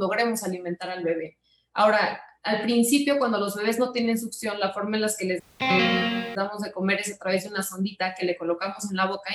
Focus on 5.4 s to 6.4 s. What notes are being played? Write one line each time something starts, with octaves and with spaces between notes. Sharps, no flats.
C4
F#3
A#3